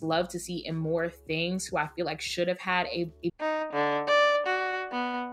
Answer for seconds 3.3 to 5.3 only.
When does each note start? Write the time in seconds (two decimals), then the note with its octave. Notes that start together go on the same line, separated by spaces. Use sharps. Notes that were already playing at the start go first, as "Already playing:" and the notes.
3.40 D#4
3.73 D3
4.07 D5
4.46 F#4
4.92 B3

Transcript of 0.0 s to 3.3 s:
love to see in more things, who I feel like should have had a, a